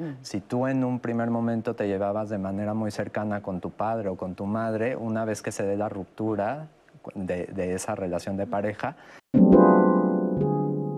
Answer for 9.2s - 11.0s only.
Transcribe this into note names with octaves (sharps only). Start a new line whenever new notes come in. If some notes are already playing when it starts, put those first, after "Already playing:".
F#3 G3 A3 B3 C4 D4
D4 F4 G#4 B4 C5
D3 G#4